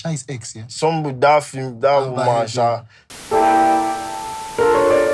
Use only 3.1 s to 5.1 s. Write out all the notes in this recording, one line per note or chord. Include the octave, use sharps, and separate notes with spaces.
A#3 E4 G4 A4 D5 G5
D4 F4 A4 A#4
C#5
D5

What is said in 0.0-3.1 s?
She is ex, yeah. somebody that film, that Amber woman, Sha,